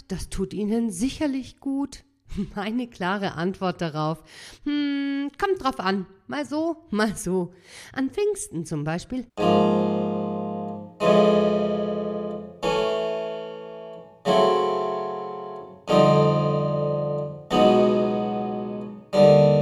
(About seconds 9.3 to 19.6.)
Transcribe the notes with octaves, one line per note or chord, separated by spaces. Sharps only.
G#2 F3 A#3
F2 C#3 E3 G#3
E3 A3 C#4
C#3 F#3 A3 C4 E4
F2 D3 G3 C4 D#4
C#2 B2 F#3 B3 D#4
D#2 D3 G3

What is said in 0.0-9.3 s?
das tut Ihnen sicherlich gut. Meine klare Antwort darauf, hm, kommt drauf an, mal so, mal so. An Pfingsten zum Beispiel